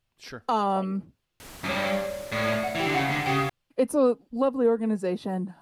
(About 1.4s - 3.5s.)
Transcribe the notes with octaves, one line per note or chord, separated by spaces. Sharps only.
F#2
G2 C#5
D5
C#5
A2 D5
E5
F#5
E3
G4 G5
D3
C#3 F#5
D3
C#3 G4 G5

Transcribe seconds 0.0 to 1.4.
Sure. um,